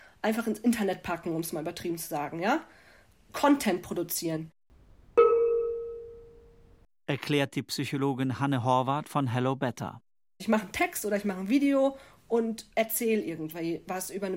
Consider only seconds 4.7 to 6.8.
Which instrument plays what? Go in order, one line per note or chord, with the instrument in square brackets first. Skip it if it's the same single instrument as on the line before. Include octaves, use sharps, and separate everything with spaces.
[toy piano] G#4 A#4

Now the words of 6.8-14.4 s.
erklärt die Psychologin Hanne Horvath von Hello Better. Ich mache einen Text oder ich mache ein Video und erzähle irgendwie was über eine